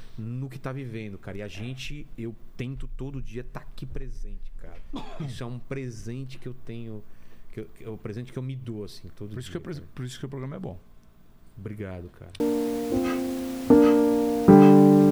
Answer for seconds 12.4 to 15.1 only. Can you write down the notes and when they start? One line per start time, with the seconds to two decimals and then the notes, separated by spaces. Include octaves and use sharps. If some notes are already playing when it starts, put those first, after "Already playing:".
Already playing: A#3 D4
12.91 C4 F4
13.70 A#3 D4
14.48 D3 G3